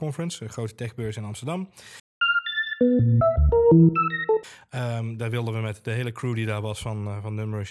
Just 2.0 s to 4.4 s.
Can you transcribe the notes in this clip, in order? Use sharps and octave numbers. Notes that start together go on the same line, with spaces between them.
F6
A6
B3
A#2
E5
D2
A#4
E3
E6
A#6
A4